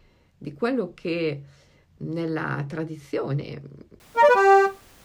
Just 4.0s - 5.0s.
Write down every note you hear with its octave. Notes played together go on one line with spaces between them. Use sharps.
A#4
D5
B4
G4